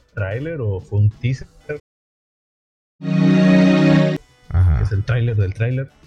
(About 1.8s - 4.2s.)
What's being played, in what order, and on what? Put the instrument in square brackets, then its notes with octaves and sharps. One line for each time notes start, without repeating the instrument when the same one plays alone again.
[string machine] D#3 F#3 C#4 D#4 D#5